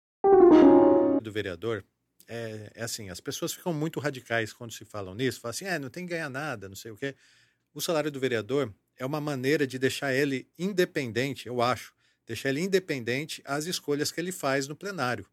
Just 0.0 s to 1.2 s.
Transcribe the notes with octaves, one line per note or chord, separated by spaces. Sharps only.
G4
F#4
F4
D#4
C#4